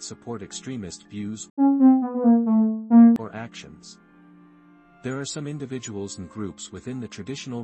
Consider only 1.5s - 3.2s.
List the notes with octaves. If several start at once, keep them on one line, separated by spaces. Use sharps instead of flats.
C#4
C4
B3
B3
A#3
A3
A#3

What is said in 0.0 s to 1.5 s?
support extremist views